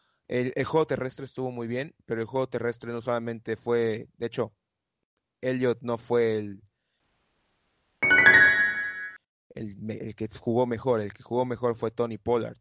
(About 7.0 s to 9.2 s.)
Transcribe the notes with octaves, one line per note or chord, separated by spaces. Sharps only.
C#7
F#6
B6
G#6
A#6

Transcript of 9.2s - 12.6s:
el, que jugó mejor, el que jugó mejor fue Tony Pollard.